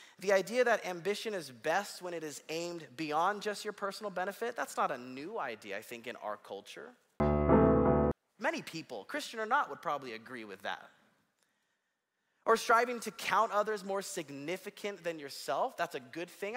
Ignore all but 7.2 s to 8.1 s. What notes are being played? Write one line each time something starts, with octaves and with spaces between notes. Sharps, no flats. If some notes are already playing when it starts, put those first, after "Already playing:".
Already playing: D2
C3 E3 A3
D2